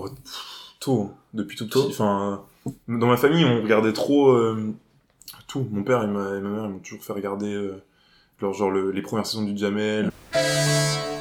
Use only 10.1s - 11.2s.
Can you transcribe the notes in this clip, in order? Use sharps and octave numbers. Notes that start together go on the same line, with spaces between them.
D3 D#4 E4 C5 E5
A3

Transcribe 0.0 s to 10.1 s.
Oh, pff, tôt, depuis tout Tôt. petit. Enfin, dans ma famille, on regardait trop, euh, tout. Mon père et ma, et ma mère, ils m'ont toujours fait regarder, euh, Genre, genre le- les premières saisons du Jamel, Mm.